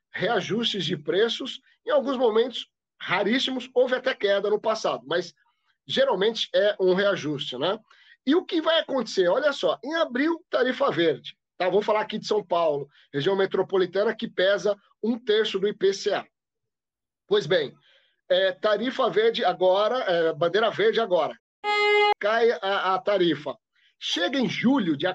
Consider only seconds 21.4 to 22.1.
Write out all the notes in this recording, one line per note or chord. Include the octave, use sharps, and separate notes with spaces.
G#4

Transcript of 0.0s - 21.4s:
reajustes de preços, em alguns momentos raríssimos, houve até queda no passado, mas geralmente é um reajuste, né? E o que vai acontecer? Olha só, em abril, tarifa verde. Tá? Vou falar aqui de São Paulo, região metropolitana que pesa um terço do IPCA. Pois bem, é, tarifa verde agora, é, bandeira verde agora,